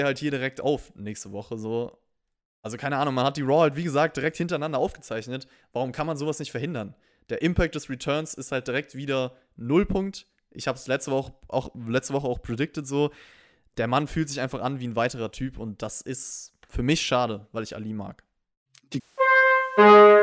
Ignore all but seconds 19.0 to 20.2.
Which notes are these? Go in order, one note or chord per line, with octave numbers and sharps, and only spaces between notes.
C5
G#3